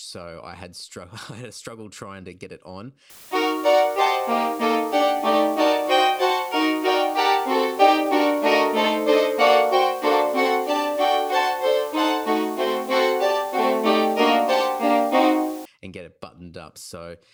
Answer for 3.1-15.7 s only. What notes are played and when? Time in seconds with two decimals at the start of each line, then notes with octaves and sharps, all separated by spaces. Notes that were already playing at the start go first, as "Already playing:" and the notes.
3.32 D#4 F#4 A#4
3.64 F#4 A#4 D5 F#5
3.96 G4 C5 D#5 F#5 A5
4.28 A#3 D#4 G4
4.60 A#3 D#4 A4 D#5
4.92 D4 G4 D5 F#5
5.23 A3 D#4 G4 D5
5.56 D#4 F#4 A#4 D5 A5
5.88 F#4 C5 D#5 G5
6.19 F#4 C5 F#5 A5
6.51 D#4 F#4 A#4
6.83 D#4 F#4 A#4 D5 G5
7.15 G4 A#4 F#5 A5
7.46 C4 F#4 A4
7.79 D#4 G4 D5 G5
8.11 D4 F#4 A#4
8.42 A3 D4 F#4 A#4 D#5
8.74 A3 D#4 A4 C5
9.06 D4 A4 C5 D#5
9.39 A#3 F#4 A4 D5 F#5
9.71 F#4 C5 G5
10.02 A#3 D4 F#4 A4 C5
10.33 C4 F#4 A4 C5 F#5
10.66 D4 G4 D5 A5
10.98 D4 F#4 A4 D5 G5
11.29 F#4 C5 F#5 A5
11.61 D4 A4 C5
11.93 D#4 A4 C5 F#5 A5
12.26 A3 D#4 F#4
12.57 A3 C4 F#4 C5
12.88 C4 F#4 A4 C5 F#5
13.21 G4 D5 A5
13.53 A3 C4 F#4
13.84 A3 D#4 G4 D5
14.17 A#3 D4 F#4 A#4 D#5
14.48 G4 C5 F#5 A5
14.80 A#3 D4 G4
15.12 C4 D#4 F#4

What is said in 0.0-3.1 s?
So I had struggle I had a struggle trying to get it on